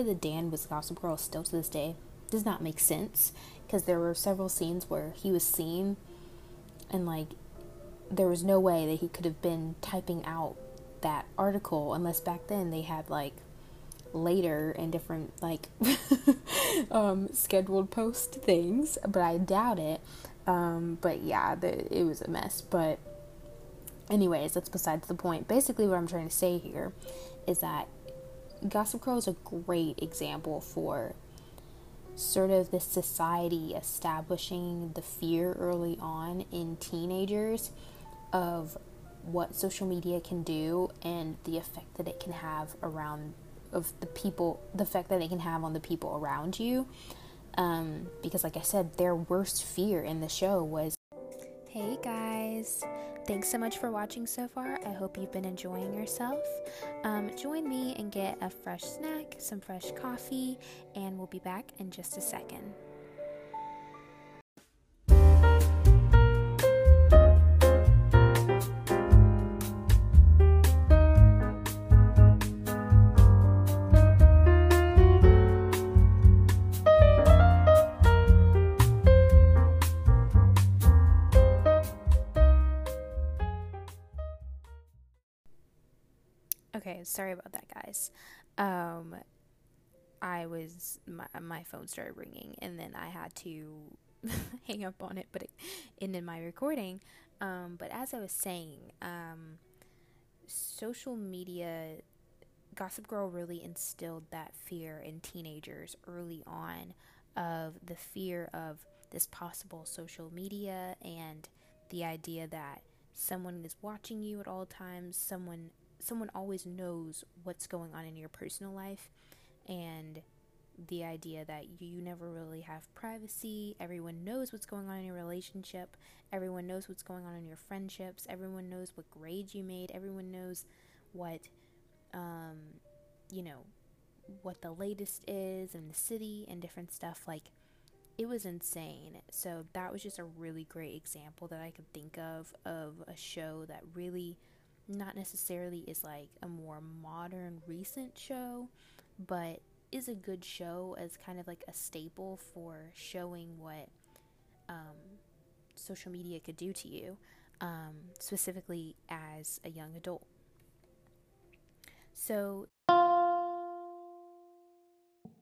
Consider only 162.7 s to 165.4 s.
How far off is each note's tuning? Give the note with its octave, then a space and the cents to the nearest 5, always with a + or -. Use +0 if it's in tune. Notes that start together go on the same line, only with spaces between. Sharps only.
F4 -5